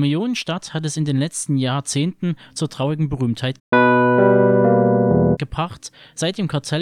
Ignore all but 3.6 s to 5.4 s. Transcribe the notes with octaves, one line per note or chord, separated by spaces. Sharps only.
B2 B4
G3
A#3
E2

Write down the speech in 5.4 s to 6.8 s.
gebracht, seit dem Kartell